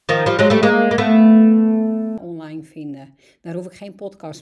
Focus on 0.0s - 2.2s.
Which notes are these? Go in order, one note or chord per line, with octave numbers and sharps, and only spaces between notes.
D#3 F3
F3 G3
F#3 G#3
G3 A3
G#3 A#3
A#3
A3 B3